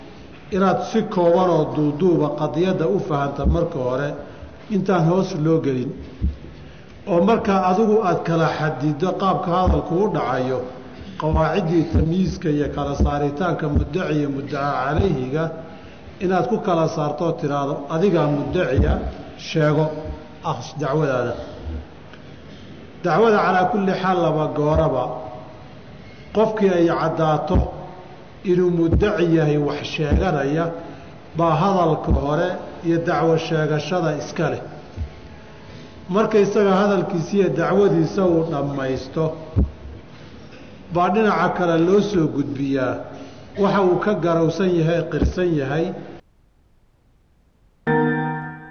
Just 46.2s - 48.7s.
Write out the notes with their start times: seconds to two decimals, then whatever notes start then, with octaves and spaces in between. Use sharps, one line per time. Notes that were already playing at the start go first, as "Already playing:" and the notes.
47.87 D#3 B3 A#4 G6 A6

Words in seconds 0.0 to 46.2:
inaad si kooban oo duuduuba qadiyadda u fahanta marka hore intaan hoos loo gelin. oo markaa adigu aad kala xadido qaabka hadalku u dhacayo qawaaciddii tamyiiska iyo kala saaritaanka muddaci iyo calayhiga inaad ku kala saartoo tidhaahdo adigaa muddaciya sheego dacwadaada. Dacwada calaa kulli xaal laba gooraba qofkii ay caddaato inuu muddaci yahay wax sheeganaya baa hadalka hore iyo dacwo sheegashada iska leh. Marka isaga hadalkiisiiyo dacwadiisa uu dhammaysto baa dhinaca kale loo soo gudbiyaa. Waxa uu ka garowsan yahay qirsan yahay